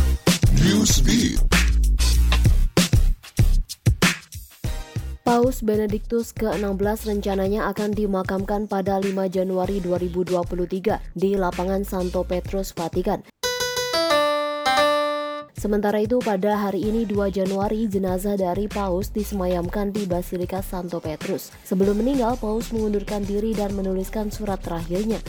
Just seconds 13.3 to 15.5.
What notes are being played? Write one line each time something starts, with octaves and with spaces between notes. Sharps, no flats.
B4
B4
B4
E4
D4
C4
D4